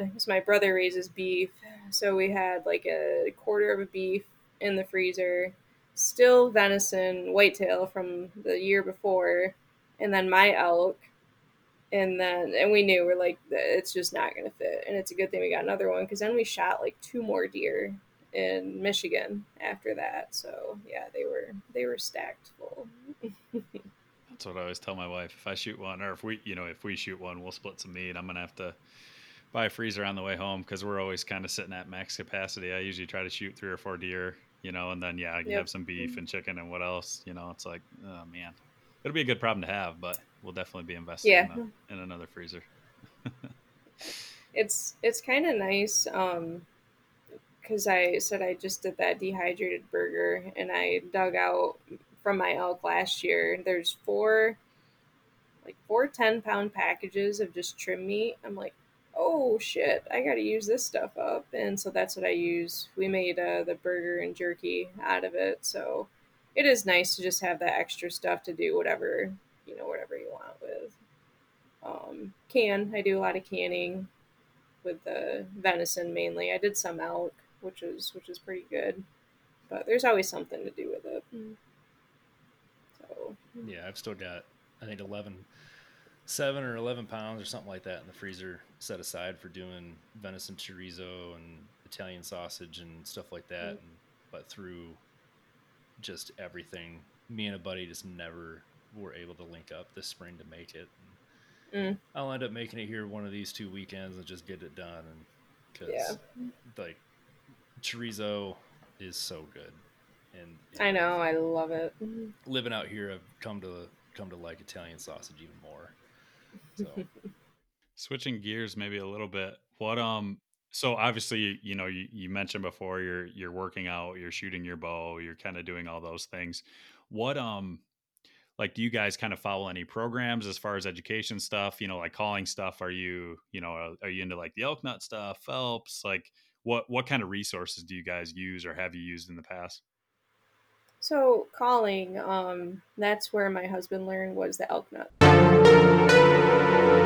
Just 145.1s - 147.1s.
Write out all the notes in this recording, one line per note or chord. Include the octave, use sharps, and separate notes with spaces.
F#2 D3 F3 A4
A#4
B4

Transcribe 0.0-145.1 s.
Because my brother raises beef, so we had like a quarter of a beef in the freezer, still venison, whitetail from the year before, and then my elk and then and we knew we're like it's just not gonna fit and it's a good thing we got another one because then we shot like two more deer in michigan after that so yeah they were they were stacked full that's what i always tell my wife if i shoot one or if we you know if we shoot one we'll split some meat i'm gonna have to buy a freezer on the way home because we're always kind of sitting at max capacity i usually try to shoot three or four deer you know and then yeah you yep. have some beef and chicken and what else you know it's like oh man it'll be a good problem to have but we'll definitely be investing yeah. in, a, in another freezer. it's it's kind of nice um because I said I just did that dehydrated burger and I dug out from my elk last year. There's four like four 10 pound packages of just trim meat. I'm like, oh shit, I got to use this stuff up. And so that's what I use. We made uh, the burger and jerky out of it. So it is nice to just have that extra stuff to do whatever you know whatever you want with. Um, can I do a lot of canning with the venison mainly. I did some elk, which is which is pretty good, but there's always something to do with it. Mm. So yeah, I've still got I think 11, seven or eleven pounds or something like that in the freezer set aside for doing venison chorizo and Italian sausage and stuff like that. Mm. And, but through just everything, me and a buddy just never were able to link up this spring to make it. Mm. I'll end up making it here one of these two weekends and just get it done. And because yeah. like chorizo is so good, and I know I love it. Living out here, I've come to come to like Italian sausage even more. So, switching gears maybe a little bit. What um so obviously you know you, you mentioned before you're you're working out you're shooting your bow you're kind of doing all those things what um like do you guys kind of follow any programs as far as education stuff you know like calling stuff are you you know are you into like the Elknut stuff phelps like what what kind of resources do you guys use or have you used in the past so calling um that's where my husband learned was the Elknut